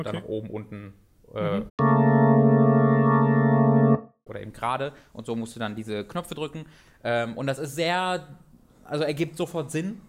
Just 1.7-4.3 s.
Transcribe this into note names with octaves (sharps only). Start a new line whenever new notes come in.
C#3 A3 A#3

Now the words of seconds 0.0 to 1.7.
dann nach oben, unten äh, mhm.